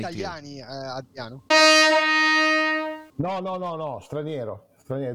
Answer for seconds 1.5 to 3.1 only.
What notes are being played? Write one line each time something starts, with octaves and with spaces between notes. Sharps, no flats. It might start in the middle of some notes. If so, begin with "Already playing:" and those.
Already playing: D#4
D#4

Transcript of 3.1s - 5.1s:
No, no, no, no, straniero. straniero.